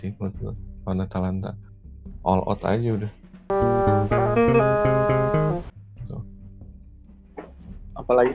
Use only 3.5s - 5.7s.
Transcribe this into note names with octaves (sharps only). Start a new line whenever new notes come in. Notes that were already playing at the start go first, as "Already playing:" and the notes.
Already playing: G3
A#2
G#2
A#2 G#3
G3
G#3
A#3
C3
A#3
G#3
C3
C3
D#3
F3